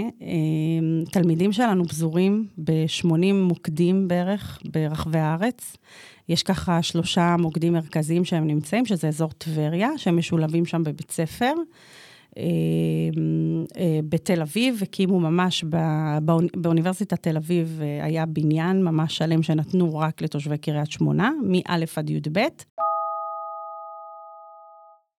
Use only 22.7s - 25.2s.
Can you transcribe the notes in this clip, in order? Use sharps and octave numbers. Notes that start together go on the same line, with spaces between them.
E5 G#5 D#6